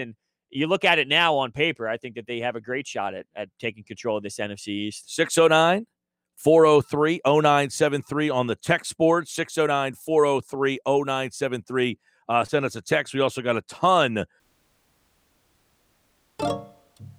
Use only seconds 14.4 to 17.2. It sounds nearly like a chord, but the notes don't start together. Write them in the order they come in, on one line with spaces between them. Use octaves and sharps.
A4 D4 F5 A#4 C#5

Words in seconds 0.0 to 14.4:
And you look at it now on paper, I think that they have a great shot at at taking control of this NFC East. 609 403 0973 on the text board 609 403 0973 uh, send us a text. We also got a ton